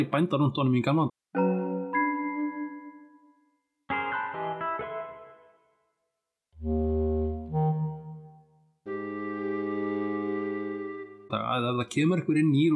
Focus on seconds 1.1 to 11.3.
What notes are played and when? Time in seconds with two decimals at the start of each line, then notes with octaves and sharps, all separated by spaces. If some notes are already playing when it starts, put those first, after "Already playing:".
1.35 F#3 C#4 B4 A#5
1.93 D4 B5 G#6 C7
3.90 C#4 G#4 A#4 C5
4.12 A5 B5 C6 F#6 G6
4.34 E3 G4 B4 D#5 G#5
4.61 E4
4.79 A4 B4 E5 C6
6.55 D#2
7.50 D#3
8.86 G#2 G4